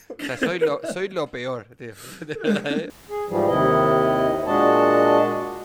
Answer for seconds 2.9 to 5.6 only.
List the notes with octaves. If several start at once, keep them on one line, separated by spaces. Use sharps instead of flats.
G#4
G#2 E3 F3 G3
D#2 C3 D#3 E4 D#5
A#2 G#3 D4 F#4 D#5 A5